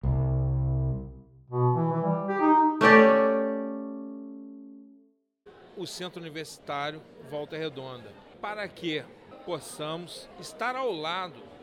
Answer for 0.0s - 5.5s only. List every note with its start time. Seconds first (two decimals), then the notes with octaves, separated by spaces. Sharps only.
0.03 C2
1.50 B2
1.74 E3
1.91 E3
2.04 G3
2.29 G4
2.41 D#4
2.81 A3 C#4 G4 D5